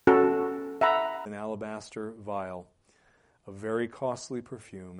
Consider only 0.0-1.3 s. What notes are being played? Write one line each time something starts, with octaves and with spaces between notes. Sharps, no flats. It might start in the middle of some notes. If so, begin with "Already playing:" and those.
C#4 F#4 A4
E5 F#5 A#5 B5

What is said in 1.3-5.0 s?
an alabaster vial a very costly perfume,